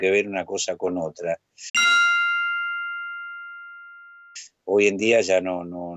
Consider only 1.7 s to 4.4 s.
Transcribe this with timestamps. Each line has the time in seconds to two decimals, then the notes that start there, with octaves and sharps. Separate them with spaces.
1.75 F6 C7 F7